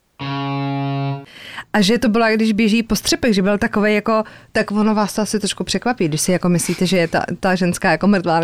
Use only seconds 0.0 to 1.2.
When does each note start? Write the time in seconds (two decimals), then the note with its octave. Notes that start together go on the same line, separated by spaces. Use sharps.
0.21 C#3